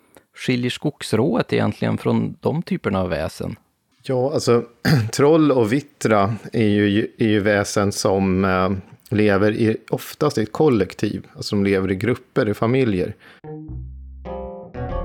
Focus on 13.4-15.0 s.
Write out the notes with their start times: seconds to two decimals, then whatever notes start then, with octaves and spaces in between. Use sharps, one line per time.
13.44 D#3
13.68 C2
14.25 F3 G3 G#4
14.74 D#1 B2 C#4 F#4
14.89 D#1 F3 G4 C#5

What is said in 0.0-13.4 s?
skiljer skogsrået egentligen från de typerna av väsen? Ja, alltså troll och vittra är ju, är ju väsen som eh, lever i, oftast i ett kollektiv. Alltså de lever i grupper, i familjer.